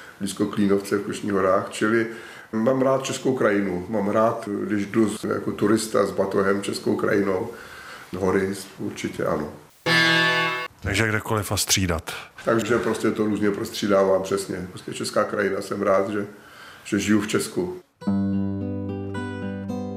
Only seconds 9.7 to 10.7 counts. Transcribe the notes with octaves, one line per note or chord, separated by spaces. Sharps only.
B2 E3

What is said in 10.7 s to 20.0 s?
Takže kdekoliv a střídat. Takže prostě to různě prostřídávám, přesně. Prostě česká krajina, jsem rád, že, že žiju v Česku.